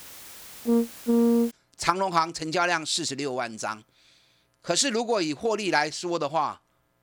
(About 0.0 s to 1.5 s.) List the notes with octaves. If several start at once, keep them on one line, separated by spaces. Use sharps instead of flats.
A#3
A#3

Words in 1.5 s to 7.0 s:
长龙航成交量四十六万张。可是如果以获利来说的话，